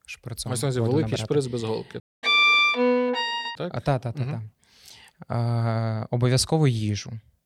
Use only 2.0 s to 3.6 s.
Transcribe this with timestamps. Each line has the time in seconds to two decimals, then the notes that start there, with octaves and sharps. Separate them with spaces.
2.24 D6
2.76 B3
3.15 A#5